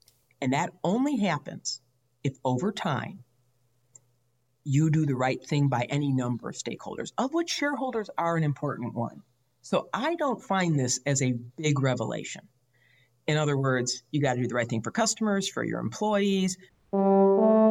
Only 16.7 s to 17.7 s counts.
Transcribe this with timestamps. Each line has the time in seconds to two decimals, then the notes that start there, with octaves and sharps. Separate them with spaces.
16.93 G3
17.38 A3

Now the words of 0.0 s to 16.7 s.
And that only happens if over time you do the right thing by any number of stakeholders, of which shareholders are an important one. So I don't find this as a big revelation. In other words, you got to do the right thing for customers, for your employees,